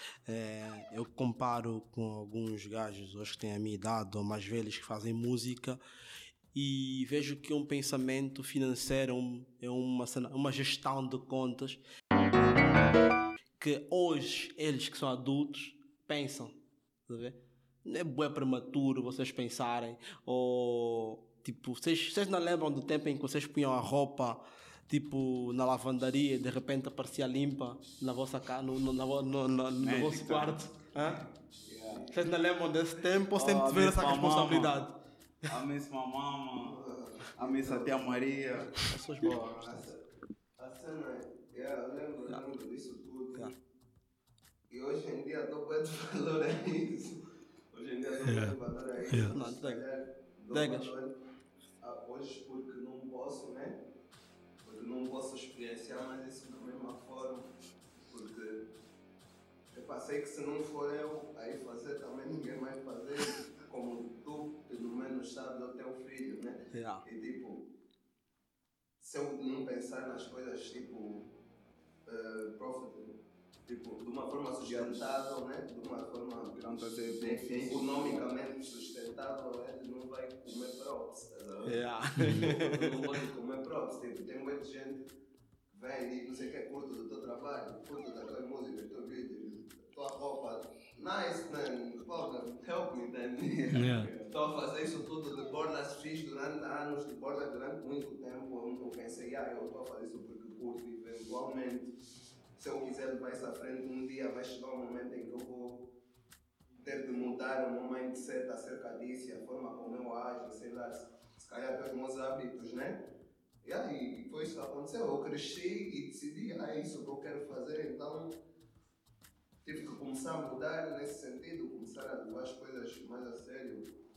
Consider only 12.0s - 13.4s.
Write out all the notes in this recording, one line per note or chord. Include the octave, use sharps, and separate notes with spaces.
G2 A#3 C#4 F#5
G#1 A#3 F#4
B1 D#3 C#4 F#5 B6 C#7
D#2 A2 C5 D5 F#6 C#7
A#3 E4 A#4 B4 C#5 E5
E4 F#5 D6 D7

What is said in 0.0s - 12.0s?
é, eu comparo com alguns gajos hoje que têm a minha idade ou mais velhos que fazem música e vejo que um pensamento financeiro é um- é uma, uma gestão de contas